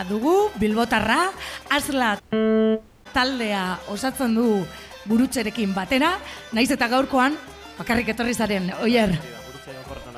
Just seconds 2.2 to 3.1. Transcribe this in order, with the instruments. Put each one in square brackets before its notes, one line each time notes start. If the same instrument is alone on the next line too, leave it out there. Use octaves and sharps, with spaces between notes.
[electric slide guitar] A3